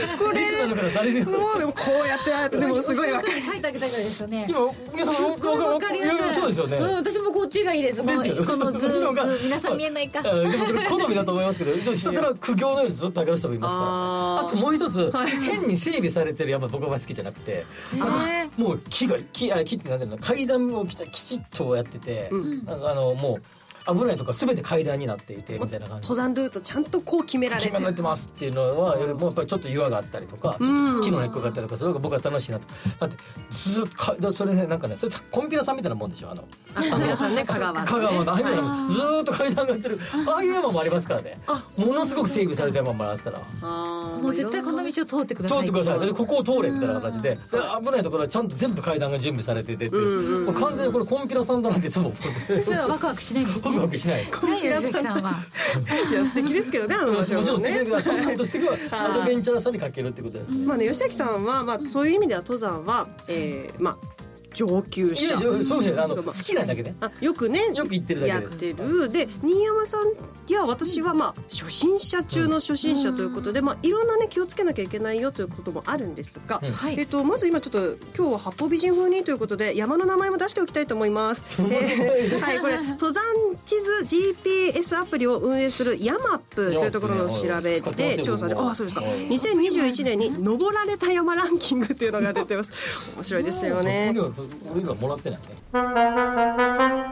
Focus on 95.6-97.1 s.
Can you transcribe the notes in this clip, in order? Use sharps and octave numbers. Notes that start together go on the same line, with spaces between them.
B3
A#3
B3
A#3
B3
C4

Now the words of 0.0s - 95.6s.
これ リスナーの方誰でも。もうでもこうやってやってでもすごい分かる。書いてあげたからですよね。今皆さん分かりやすい。そうですよね、私もこっちがいいです。ですよこの図皆さん見えないか。でもこれ好みだと思いますけどひたすら苦行のようにずっと上がる人もいます。からあともう一つ、変に整備されてる山僕は好きじゃなくてもう木が木あれ木ってなんていうの階段をきちっとやってて、うん、あのもう危ないとか全て階段になっていてみたいな感じ。登山ルートちゃんとこう決められて。決められてますっていうのはよりもやっぱりちょっと岩があったりとかちょっと木の根っこがあったりとかそれが僕は楽しいなと。だってずっとかそれねなんかねそれコンピューさんみたいなもんでしょ？あのあ皆さんね香川 香川のああいうのずっと階段がってる。ああいう山もありますからね。ものすごく整備された山もありますから。もう絶対この道道を通ってください。通ってください。ここを通れみたいな形で。危ないところはちゃんと全部階段が準備されててもう完全にこれコンピラさんだなんてそう。それはワクワクしないんですねワクワクしないです。コンピラさん。は。いや素敵ですけどねあのもちろん素敵だけど登山としてはアドベンチャーさんにかけるってことですね。まあね吉崎さんはまあそういう意味では登山はえー、まあ上級者。いやそうじゃないあの好きなだけね。あよくねよく言ってるだけやってる。で新山さんや私はまあ初心者中の初心者ということで、まあ、いろんなね気をつけなきゃいけないよということもあるんですが、えっと、まず今ちょっと今日は八方美人風にということで山の名前も出しておきたいと思います、えー、はいこれ登山 地図 GPS アプリを運営するヤマップというところの調べで調査であそうですか。2021年に登られた山ランキングっていうのが出てます。面白いですよね俺がもらってないね。